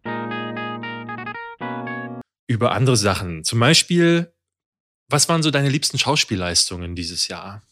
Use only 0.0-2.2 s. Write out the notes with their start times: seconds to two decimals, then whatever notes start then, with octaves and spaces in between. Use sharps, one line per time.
0.05 A#2 G#3 D#4 A#4
0.31 G#4
0.57 G#4
0.83 A#4
1.09 G#4
1.18 F#4
1.26 G#4
1.35 A#4
1.61 B2 A#3 C#4 B4
1.87 C#5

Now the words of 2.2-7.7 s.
über andere Sachen. Zum Beispiel, was waren so deine liebsten Schauspielleistungen dieses Jahr?